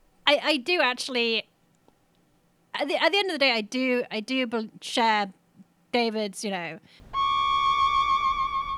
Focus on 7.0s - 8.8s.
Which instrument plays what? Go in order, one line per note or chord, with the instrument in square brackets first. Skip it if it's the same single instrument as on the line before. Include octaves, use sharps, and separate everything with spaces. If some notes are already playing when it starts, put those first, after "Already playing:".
[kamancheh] C#6 D6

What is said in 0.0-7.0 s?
I, I do actually. At the, at the end of the day, I do I do share David's you know